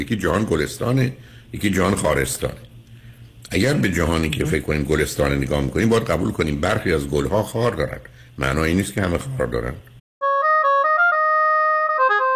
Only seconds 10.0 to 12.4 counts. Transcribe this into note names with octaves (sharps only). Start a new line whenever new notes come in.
C#5
D#5
C#5
D#5
F5
D#5
D#5
C5
G#4
C5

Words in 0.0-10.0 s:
یکی جهان گلستانه یکی جهان خارستانه. اگر به جهانی که فکر کنیم گلستانه نگاه می‌کنیم باید قبول کنیم برخی از گلها خار دارن. معنایی نیست که همه خار دارن